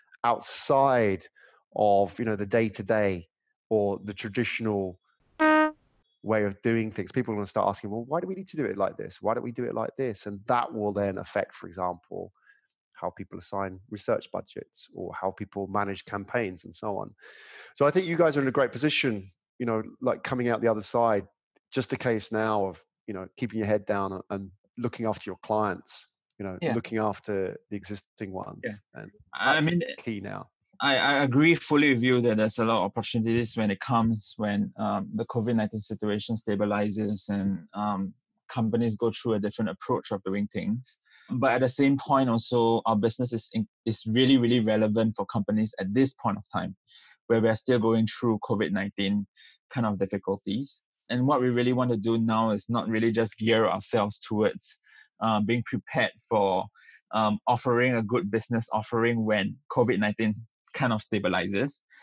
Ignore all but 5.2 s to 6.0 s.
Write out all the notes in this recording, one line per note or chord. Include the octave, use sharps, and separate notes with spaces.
D#4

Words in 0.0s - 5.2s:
outside of you know the day to day or the traditional